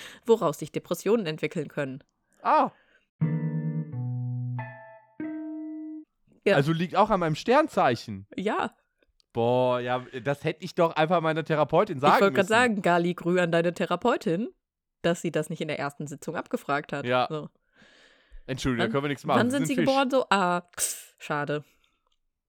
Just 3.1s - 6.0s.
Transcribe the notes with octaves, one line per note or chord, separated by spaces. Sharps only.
D#3 E3 A#3 D4 A4 B4
B2
E5 G#5 A5
D#4 E5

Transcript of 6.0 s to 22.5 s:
Ja. Also liegt auch an meinem Sternzeichen. Ja, Boah, ja, das hätte ich doch einfach meiner Therapeutin sagen ich wollte gerade sagen, Gali Grü an deine Therapeutin, dass sie das nicht in der ersten Sitzung abgefragt hat. Ja. So. Entschuldigung, da können wir nichts machen. Wann Sie sind sie Fisch. geboren? So, ah, pff, schade.